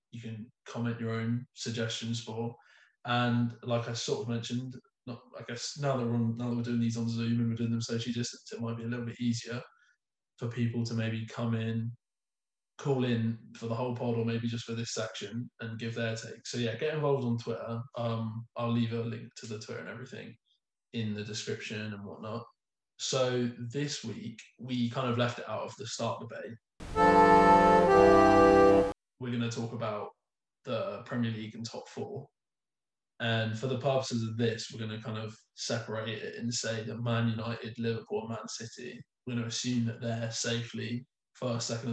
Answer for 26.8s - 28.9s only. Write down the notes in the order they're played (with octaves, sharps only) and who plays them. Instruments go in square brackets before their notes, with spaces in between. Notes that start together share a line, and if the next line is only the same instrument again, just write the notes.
[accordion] G2 F3 A4
G2 E3 G4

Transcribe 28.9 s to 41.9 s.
We're going to talk about the Premier League and top four. And for the purposes of this, we're going to kind of separate it and say that Man United, Liverpool, Man City, we're going to assume that they're safely first, second,